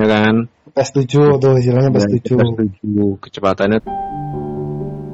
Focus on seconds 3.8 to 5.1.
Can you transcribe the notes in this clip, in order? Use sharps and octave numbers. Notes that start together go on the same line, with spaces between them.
G3 G5
D3
D2
D2
G3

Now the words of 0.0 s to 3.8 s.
kan? PES 7 tuh istilahnya PES Dan 7. kita setuju. Kecepatannya